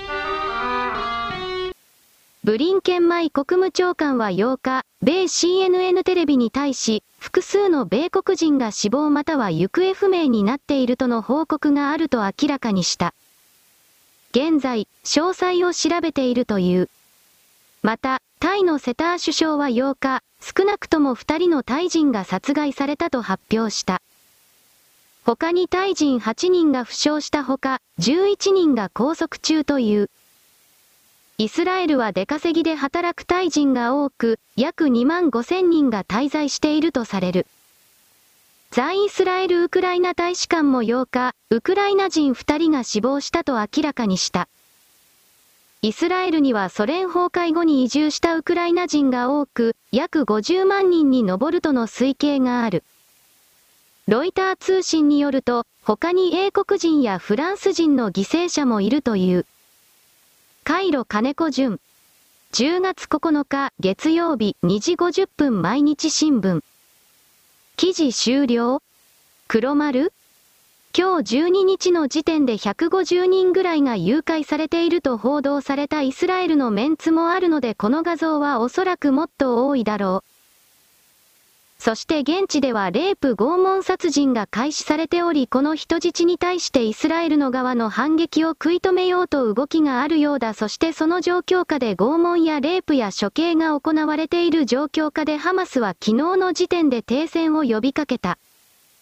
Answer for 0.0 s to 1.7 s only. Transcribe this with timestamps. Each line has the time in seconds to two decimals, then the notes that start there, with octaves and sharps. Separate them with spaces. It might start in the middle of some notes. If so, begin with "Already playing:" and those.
Already playing: G4
0.09 D4
0.25 D#4
0.48 A#3
0.60 B3
0.89 A3
0.95 A#3 G#4
1.30 F#4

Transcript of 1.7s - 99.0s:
ブリンケンマイ国務長官は8日、米 CNN テレビに対し、複数の米国人が死亡または行方不明になっているとの報告があると明らかにした。現在、詳細を調べているという。また、タイのセター首相は8日、少なくとも2人のタイ人が殺害されたと発表した。他にタイ人8人が負傷したほか、11人が拘束中という。イスラエルは出稼ぎで働くタイ人が多く、約2万5千人が滞在しているとされる。在イスラエル・ウクライナ大使館も8日、ウクライナ人2人が死亡したと明らかにした。イスラエルにはソ連崩壊後に移住したウクライナ人が多く、約50万人に上るとの推計がある。ロイター通信によると、他に英国人やフランス人の犠牲者もいるという。カイロ金子淳。10月9日月曜日2時50分毎日新聞。記事終了黒丸 今日12日の時点で150人ぐらいが誘拐されていると報道されたイスラエルのメンツもあるのでこの画像はおそらくもっと多いだろう。そして現地ではレイプ拷問殺人が開始されておりこの人質に対してイスラエルの側の反撃を食い止めようと動きがあるようだそしてその状況下で拷問やレイプや処刑が行われている状況下でハマスは昨日の時点で停戦を呼びかけた。